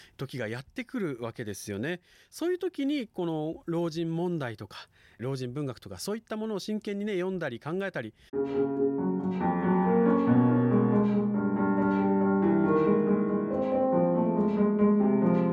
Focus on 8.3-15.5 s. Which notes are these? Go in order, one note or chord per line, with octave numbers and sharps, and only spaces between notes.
C#3
C#3
C#3
F#3
F#3
F2
F#3
A#3
C#4
B2
C#4
G#3
G#3
G#3
G2
G2
G2
G3
G2
E3
D#3
G#3
G#3
G#3
C4
C4
F3
A3
G#3
G#3
G#3
C3
F3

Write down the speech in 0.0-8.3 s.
時がやってくるわけですよね。そういう時にこの老人問題とか老人文学とかそういったものを真剣にね読んだり考えたり